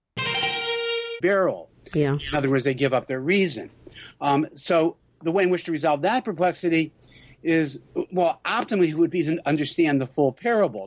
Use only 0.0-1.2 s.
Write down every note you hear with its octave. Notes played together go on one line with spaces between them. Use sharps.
C5
A#4
G5
A#4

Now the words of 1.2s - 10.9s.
barrel. Yeah. In other words, they give up their reason. Um, so the way in which to resolve that perplexity is well optimally would be to understand the full parable